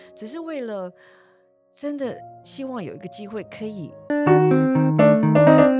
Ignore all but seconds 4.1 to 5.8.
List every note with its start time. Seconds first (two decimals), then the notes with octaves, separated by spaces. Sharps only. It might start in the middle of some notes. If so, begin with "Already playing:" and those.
Already playing: D4
4.26 D#3 F#4
4.51 C4
4.75 D#3
4.99 A3 D4
5.23 D#3
5.35 D4
5.47 C4 D#4
5.58 D4